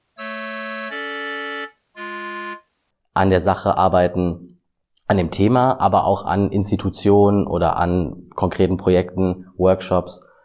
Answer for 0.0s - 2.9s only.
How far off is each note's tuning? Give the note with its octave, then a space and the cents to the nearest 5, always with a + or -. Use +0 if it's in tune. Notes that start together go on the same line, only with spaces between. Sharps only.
A3 +0 C#5 +0 E6 -20
C#4 +25 A4 +0 D5 +0
G#3 +0 F4 +0